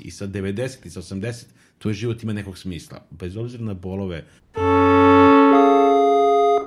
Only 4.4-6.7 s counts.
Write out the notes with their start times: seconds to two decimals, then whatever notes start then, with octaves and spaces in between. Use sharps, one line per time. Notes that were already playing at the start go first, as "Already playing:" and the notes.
4.57 F#2 C#4 A4
5.51 G#4 F5 D#6